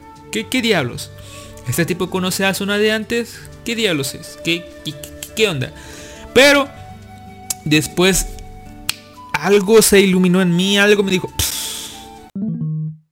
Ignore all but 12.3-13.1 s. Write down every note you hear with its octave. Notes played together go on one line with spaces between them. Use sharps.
G3
A3
E3
A#3
D#3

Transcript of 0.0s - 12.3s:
¿Qué, qué diablos? ¿Este tipo conoce a Asuna de antes? ¿Qué diablos es? ¿Qué, qué, qué- onda? Pero después algo se iluminó en mí, algo me dijo.